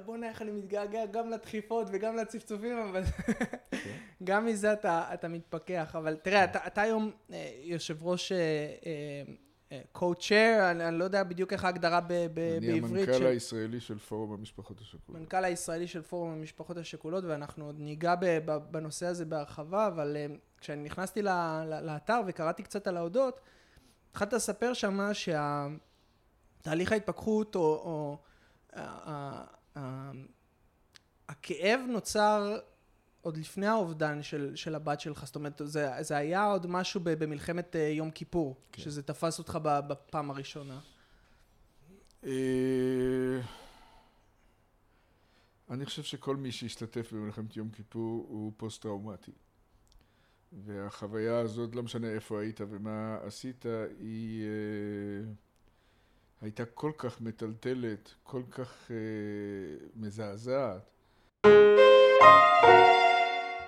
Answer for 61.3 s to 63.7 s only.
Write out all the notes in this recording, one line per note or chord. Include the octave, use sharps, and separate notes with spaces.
G#3
C5
D#5 F5 C6
F#4 A#4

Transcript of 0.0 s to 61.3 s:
בוא'נה, איך אני מתגעגע גם לדחיפות וגם לצפצופים, אבל כן. גם מזה אתה, אתה מתפכח. אבל תראה, אתה, אתה היום אה, יושב ראש אה, co-chair, אני, אני לא יודע בדיוק איך ההגדרה ב, ב, אני בעברית. אני המנכ"ל של... הישראלי של פורום המשפחות השכולות. מנכ"ל הישראלי של פורום המשפחות השכולות, ואנחנו עוד ניגע ב, ב, בנושא הזה בהרחבה, אבל uh, כשאני נכנסתי ל, ל, לאתר וקראתי קצת על ההודות, התחלת לספר שמה שהתהליך ההתפכחות, או, או uh, uh, uh, הכאב נוצר עוד לפני האובדן של, של הבת שלך, זאת אומרת, זה, זה היה עוד משהו במלחמת אה, יום כיפור, כן. שזה תפס אותך בפעם הראשונה. אה, אני חושב שכל מי שהשתתף במלחמת יום כיפור הוא פוסט-טראומטי. והחוויה הזאת, לא משנה איפה היית ומה עשית, היא uh, הייתה כל כך מטלטלת, כל כך uh, מזעזעת,